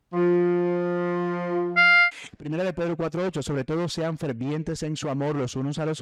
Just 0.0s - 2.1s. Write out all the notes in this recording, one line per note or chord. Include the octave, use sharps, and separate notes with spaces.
F3
F5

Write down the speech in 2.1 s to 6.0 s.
Primera de Pedro 4:8, sobre todo sean fervientes en su amor los unos a los